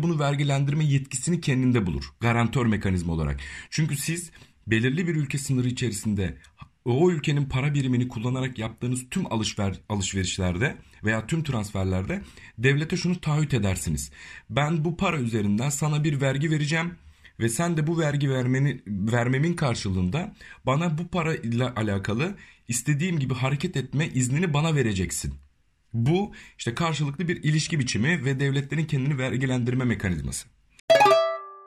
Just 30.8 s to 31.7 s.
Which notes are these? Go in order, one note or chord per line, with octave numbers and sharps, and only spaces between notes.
E5
C#5
G#5
G4
E5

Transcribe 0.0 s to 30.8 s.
bunu vergilendirme yetkisini kendinde bulur. Garantör mekanizma olarak. Çünkü siz belirli bir ülke sınırı içerisinde o ülkenin para birimini kullanarak yaptığınız tüm alışver, alışverişlerde veya tüm transferlerde devlete şunu taahhüt edersiniz. Ben bu para üzerinden sana bir vergi vereceğim ve sen de bu vergi vermeni, vermemin karşılığında bana bu para ile alakalı istediğim gibi hareket etme iznini bana vereceksin. Bu işte karşılıklı bir ilişki biçimi ve devletlerin kendini vergilendirme mekanizması.